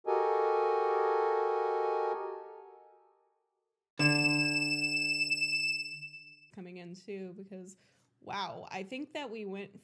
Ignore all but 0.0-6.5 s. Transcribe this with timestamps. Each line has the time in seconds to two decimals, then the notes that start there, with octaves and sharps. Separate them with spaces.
0.07 F#4 G4 A4 A#4 D#5 G#5
3.99 D3 E7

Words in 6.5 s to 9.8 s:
coming in too. Because, wow, I think that we went